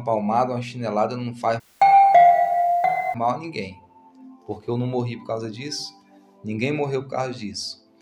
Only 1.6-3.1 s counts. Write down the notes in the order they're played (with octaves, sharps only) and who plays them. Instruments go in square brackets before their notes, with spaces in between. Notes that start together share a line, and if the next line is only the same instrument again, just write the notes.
[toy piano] G5
F5
F#5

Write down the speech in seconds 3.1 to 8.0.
mal a ninguém. Porque eu não morri por causa disso, ninguém morreu por causa disso.